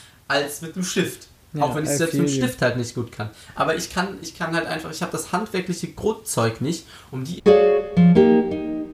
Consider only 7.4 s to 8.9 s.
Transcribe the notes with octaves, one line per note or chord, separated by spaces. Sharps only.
F#4 G#4 A4 C#5 D5 F5
F3
A#3 D#4 G4
D#4